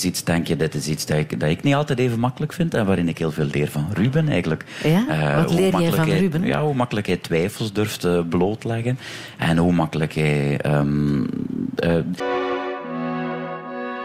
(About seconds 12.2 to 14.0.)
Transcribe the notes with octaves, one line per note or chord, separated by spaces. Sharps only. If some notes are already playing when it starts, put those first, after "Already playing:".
Already playing: C#4 F#4 B4 D5
E3 B3 F#4 C#5
B3 F#4 C#5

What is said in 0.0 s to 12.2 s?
iets, denk je, dat is iets dat ik, dat ik niet altijd even makkelijk vind en waarin ik heel veel leer van Ruben eigenlijk. Ja? Uh, Wat leer jij van Ruben? Ja, hoe makkelijk hij twijfels durft uh, blootleggen en hoe makkelijk hij... Um, uh,